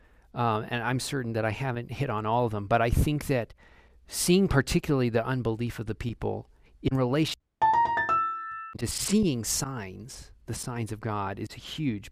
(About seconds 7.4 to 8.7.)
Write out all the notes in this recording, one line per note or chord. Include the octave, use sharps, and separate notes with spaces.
A5
A#5
A#5
A6
E6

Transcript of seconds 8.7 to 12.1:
to seeing signs, the signs of God, is huge